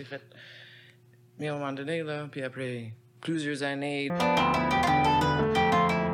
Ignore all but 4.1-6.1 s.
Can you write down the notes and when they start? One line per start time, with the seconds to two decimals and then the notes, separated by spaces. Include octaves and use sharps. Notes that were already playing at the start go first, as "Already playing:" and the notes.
Already playing: F3
4.20 B3 D4
4.37 D2 C4
4.54 B3 E4
4.70 E1 G4
4.83 F4
4.87 D3 G4
5.04 E1 A4
5.21 D3 B4
5.39 A3
5.55 F2 G4
5.72 F2 F4
5.89 E4